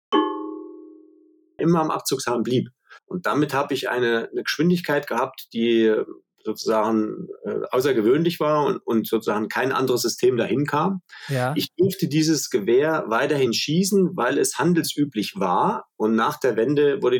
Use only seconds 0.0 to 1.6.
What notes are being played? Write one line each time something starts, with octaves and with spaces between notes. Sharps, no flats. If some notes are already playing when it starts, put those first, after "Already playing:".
D#4 F4 G4 G#4 C5 C#6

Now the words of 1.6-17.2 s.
immer am Abzugshahn blieb. Und damit habe ich eine, eine Geschwindigkeit gehabt, die sozusagen äh, außergewöhnlich war und, und sozusagen kein anderes System dahin kam. Ja. Ich durfte dieses Gewehr weiterhin schießen, weil es handelsüblich war und nach der Wende wurde